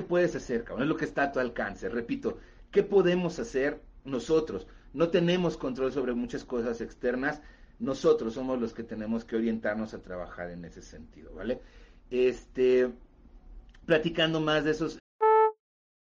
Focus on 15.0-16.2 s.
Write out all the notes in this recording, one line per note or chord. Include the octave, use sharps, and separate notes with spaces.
A4